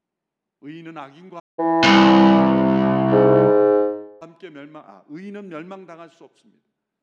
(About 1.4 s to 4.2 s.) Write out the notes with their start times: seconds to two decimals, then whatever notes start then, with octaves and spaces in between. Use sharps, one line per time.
1.59 E3
1.84 C2
3.12 G#2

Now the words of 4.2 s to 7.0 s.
함께 멸망 아, 의인은 멸망당할 수 없습니다.